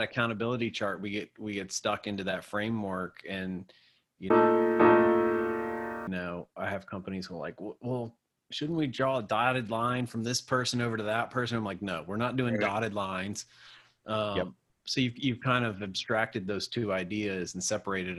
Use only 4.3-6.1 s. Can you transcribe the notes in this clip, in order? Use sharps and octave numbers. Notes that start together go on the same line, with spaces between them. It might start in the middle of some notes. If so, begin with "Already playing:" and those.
Already playing: A#2 A3 D#4 A4
A#2 A3 D#4 A4